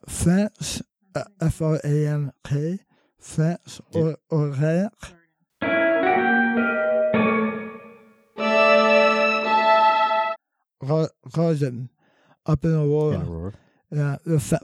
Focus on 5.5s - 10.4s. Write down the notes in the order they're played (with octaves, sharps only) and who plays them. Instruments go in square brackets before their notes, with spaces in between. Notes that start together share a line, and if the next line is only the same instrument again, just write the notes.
[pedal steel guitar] C#4 E4 A#4
F#4 G4
A#3 G5
G4 B4 D#5 F6
A3 A#4 C#5 G#5 D6
[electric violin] A3 E6 [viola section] D5 E5
[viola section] E5 [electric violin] A5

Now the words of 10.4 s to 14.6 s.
Garden, up in Aurora. In Aurora. Yeah, they're fa-